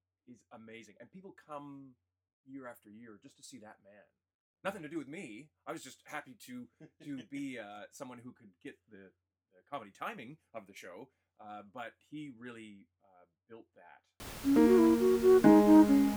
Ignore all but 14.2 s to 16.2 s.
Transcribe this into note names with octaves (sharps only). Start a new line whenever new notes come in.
C#4
A#3 D#4
F#4
E4
F#4
F#4
G#3 D#4
D#4
C#4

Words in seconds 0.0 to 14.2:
he's amazing and people come year after year just to see that man nothing to do with me i was just happy to to be uh, someone who could get the, the comedy timing of the show, uh, but he really uh, built that